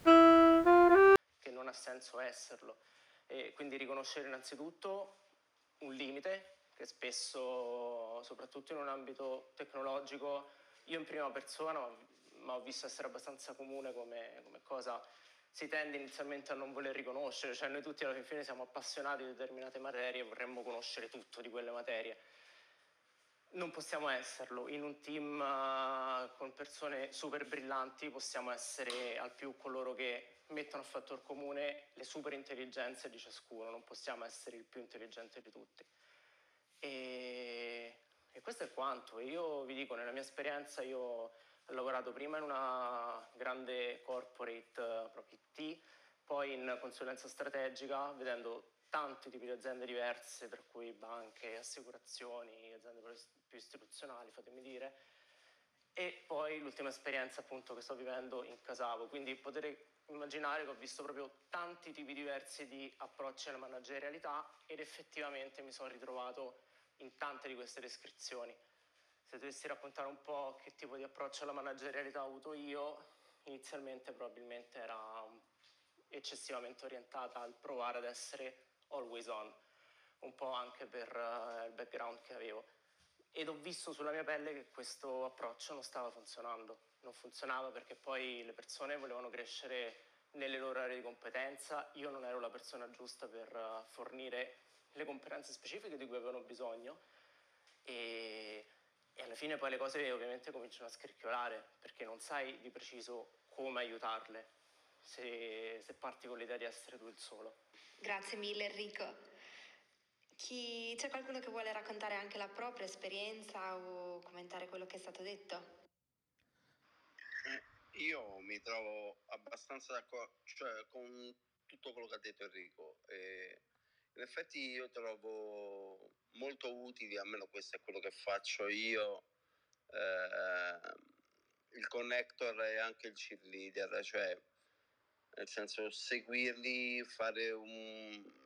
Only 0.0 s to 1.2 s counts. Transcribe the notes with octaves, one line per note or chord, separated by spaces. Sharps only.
E4
F4
F4
G4